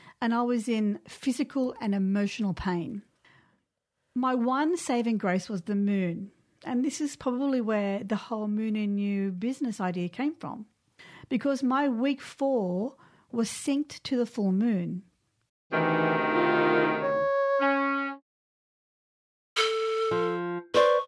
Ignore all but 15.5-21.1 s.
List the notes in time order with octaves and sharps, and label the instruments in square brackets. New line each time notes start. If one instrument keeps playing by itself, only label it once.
[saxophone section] D2 C3 D#3 [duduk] E3
[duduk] F4
C#5
[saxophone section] C#4
[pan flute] A4
[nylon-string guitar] F3
[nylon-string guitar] B4 C5 D5 [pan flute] C#6